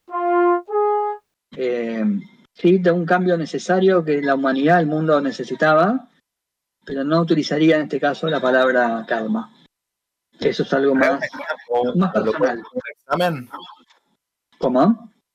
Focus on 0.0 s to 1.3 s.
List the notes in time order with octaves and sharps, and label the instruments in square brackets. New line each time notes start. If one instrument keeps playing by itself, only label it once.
[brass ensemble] F4
G#4